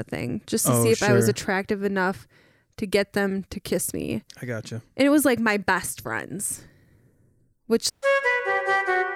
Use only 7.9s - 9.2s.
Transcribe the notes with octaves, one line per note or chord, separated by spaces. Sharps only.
C#5
B4
G4
G4
F#4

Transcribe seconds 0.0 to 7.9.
thing. Just to Oh, see if I was attractive enough to get them to kiss me. I gotcha. And it was like my best friends, which